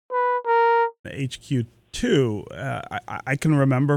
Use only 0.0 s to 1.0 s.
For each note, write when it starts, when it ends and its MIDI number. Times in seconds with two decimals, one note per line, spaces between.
0.12 0.38 71
0.46 0.85 70